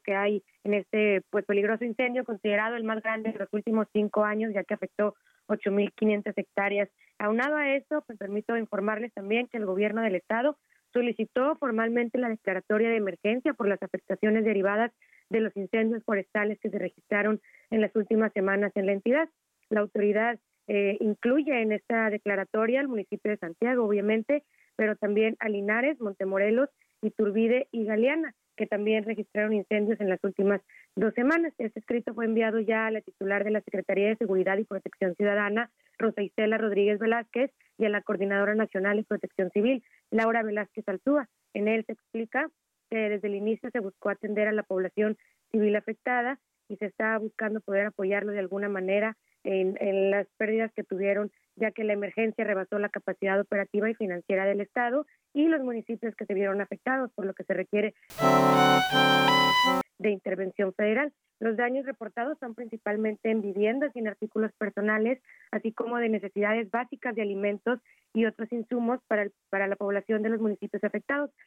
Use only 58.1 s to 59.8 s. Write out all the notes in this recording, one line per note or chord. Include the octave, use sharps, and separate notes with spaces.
D3 F#3 C4 E5
F#5
D3 F#3 C4 G5
B5
F#3 C4